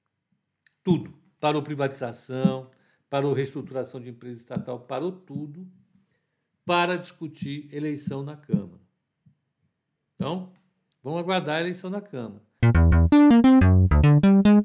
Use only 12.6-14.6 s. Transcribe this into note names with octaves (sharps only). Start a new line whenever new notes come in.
A#2
E2
E2
D4
A#3
C4
F#2
D2
D3
G3
G#3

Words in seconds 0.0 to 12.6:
tudo. Parou privatização, parou reestruturação de empresa estatal, parou tudo para discutir eleição na Câmara. Então, vamos aguardar a eleição na Câmara.